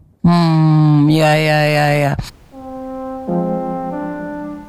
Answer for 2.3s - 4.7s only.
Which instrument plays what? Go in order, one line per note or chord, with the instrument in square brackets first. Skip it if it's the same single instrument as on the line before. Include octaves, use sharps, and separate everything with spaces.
[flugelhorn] C4
[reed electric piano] F3 G#3 [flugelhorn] C4
[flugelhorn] D4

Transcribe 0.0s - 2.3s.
Hmm, ya ya ya ya.